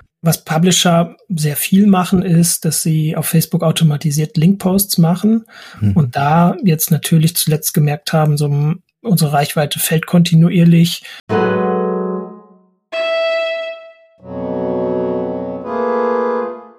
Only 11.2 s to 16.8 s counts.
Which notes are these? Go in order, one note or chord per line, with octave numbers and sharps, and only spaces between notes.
F#3 G#3 A4 B4 F#5
E5
F2 B2 F#3
A3 A#3 F4 G#4 B4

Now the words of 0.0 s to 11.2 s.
Was Publisher sehr viel machen, ist, dass sie auf Facebook automatisiert Linkposts machen mhm. und da jetzt natürlich zuletzt gemerkt haben, so unsere Reichweite fällt kontinuierlich.